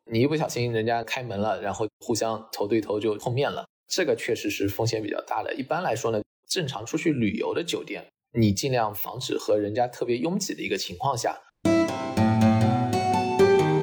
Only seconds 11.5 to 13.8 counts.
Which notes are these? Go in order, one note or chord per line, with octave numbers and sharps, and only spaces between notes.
E4
C3
A2
A2
B2
F#4
A5
G4
D#3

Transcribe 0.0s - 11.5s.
你一不小心人家开门了，然后互相头对头就碰面了，这个确实是风险比较大的。一般来说呢，正常出去旅游的酒店，你尽量防止和人家特别拥挤的一个情况下。